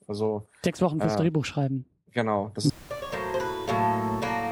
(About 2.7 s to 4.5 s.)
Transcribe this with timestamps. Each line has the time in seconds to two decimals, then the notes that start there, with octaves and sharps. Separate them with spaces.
2.91 D5
3.02 C#5
3.12 A2 F#3 A#3 C5
3.34 C5
3.40 B4
3.67 A2 F#3 A#3 A4
4.22 A2 F#3 A#3